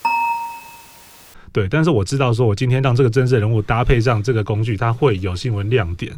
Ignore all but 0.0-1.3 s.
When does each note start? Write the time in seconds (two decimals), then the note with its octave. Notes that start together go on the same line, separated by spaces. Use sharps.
0.05 A#5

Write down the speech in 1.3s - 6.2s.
对，但是我知道说我今天让这个政治人物搭配上这个工具，它会有新闻亮点。